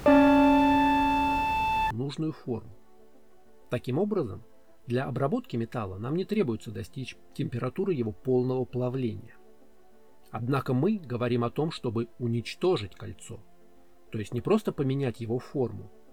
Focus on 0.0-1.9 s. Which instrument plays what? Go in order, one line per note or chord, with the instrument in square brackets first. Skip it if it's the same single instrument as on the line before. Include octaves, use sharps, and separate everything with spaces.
[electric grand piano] C#4 D5 [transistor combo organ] A5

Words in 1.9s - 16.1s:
нужную форму. Таким образом, для обработки металла нам не требуется достичь температуры его полного плавления. Однако мы говорим о том, чтобы уничтожить кольцо, то есть не просто поменять его форму,